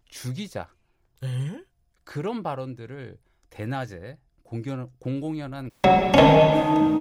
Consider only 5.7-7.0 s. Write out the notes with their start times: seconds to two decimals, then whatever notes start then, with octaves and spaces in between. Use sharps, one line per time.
5.84 F#3
6.14 D#3 C#4 A5
6.53 D#4